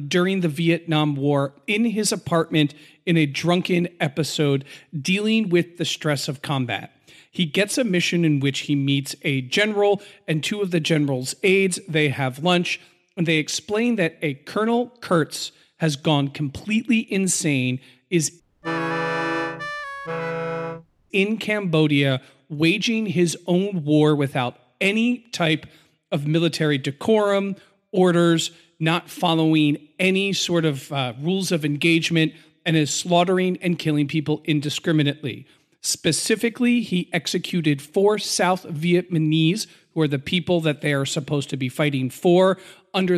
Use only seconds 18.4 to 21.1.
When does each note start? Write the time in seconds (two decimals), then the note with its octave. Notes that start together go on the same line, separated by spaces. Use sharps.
18.65 C#3 E3 D5
18.78 C#5
18.91 D5
19.60 D5
19.84 C#5
20.07 C#3 E3 C#5
20.19 B4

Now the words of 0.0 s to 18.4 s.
during the Vietnam War in his apartment in a drunken episode dealing with the stress of combat. He gets a mission in which he meets a general and two of the general's aides. They have lunch and they explain that a Colonel Kurtz has gone completely insane, is